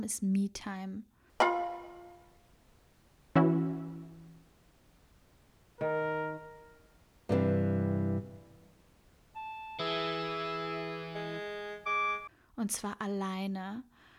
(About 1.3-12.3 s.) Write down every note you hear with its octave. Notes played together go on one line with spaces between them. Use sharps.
F4 F5 B5
E3 C#4 E4 F#4
D#3 A#4
G2 C3 D#3 E3
A5
E3 G#4 E5
G#3
G#3 D6